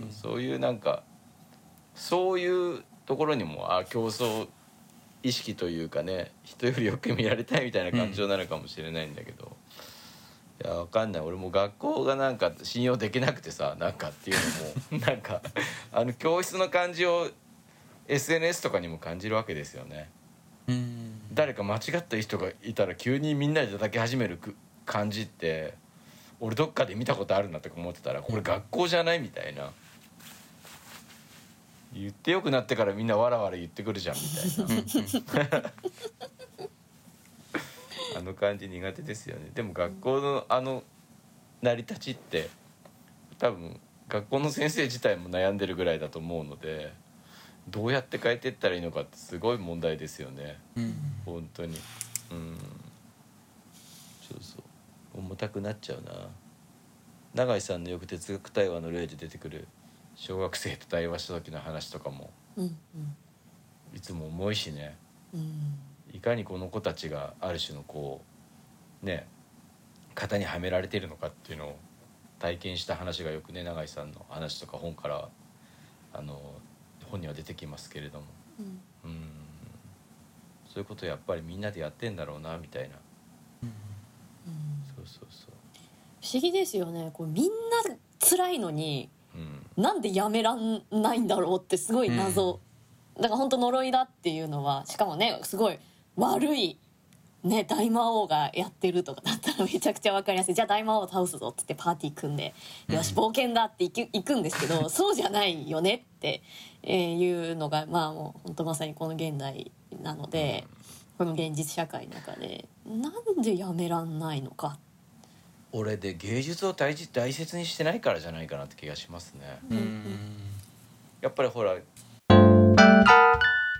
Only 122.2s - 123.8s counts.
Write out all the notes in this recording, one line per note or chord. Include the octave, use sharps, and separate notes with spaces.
G2 A3 F4 C5
G3 A3 G4 E5 G5 F#6
A#4 F#5 A5 B5 D#6 F6
F#6 A6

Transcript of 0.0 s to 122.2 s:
そうそういうなんかそういうところにもあ競争意識というかね人よりよく見られたいみたいな感情なのかもしれないんだけど、いやわかんない。俺も学校がなんか信用できなくてさなんかっていうのも なんかあの教室の感じを SNS とかにも感じるわけですよね。うん。誰か間違った人がいたら急にみんなで叩き始めるく感じって俺どっかで見たことあるなとか思ってたらこれ学校じゃないみたいな言ってよくなってからみんなわらわら言ってくるじゃんみたいな。あの感じ苦手ですよね。でも学校のあの成り立ちって多分学校の先生自体も悩んでるぐらいだと思うのでどうやって変えていったらいいのかってすごい問題ですよね。うん。本当に。うん。そうそう。重たくなっちゃうな。永井さんのよく哲学対話の例で出てくる小学生と対話した時の話とかもうんいつも重いしね。うんうん。いかにこの子たちがある種のこうね型にはめられているのかっていうのを体験した話がよくね永井さんの話とか本からあの本には出てきますけれども。うん。うん。そういうことやっぱりみんなでやってんだろうなみたいな。うんそうそうそ不思議ですよね。こうみんな辛いのにううん。なんでやめらんないんだろうってすごい謎、だから本当呪いだっていうのはしかもねすごい悪いね大魔王がやってるとかだったらめちゃくちゃわかりやすい。じゃあ大魔王を倒すぞって言ってパーティー組んでよし冒険だって行く行くんですけど そうじゃないよねって、えーいうのがまあもう本当まさにこの現代なので、この現実社会の中でなんでやめらんないのか。俺で芸術を大事大切にしてないからじゃないかなって気がしますね。うん。やっぱりほら